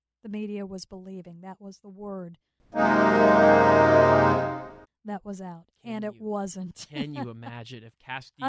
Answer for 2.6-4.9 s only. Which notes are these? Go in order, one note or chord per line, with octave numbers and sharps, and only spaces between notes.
F#2 C3 G#3 A#3 D#4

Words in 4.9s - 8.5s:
that was out. Can and it wasn't. can you imagine if Castellanos?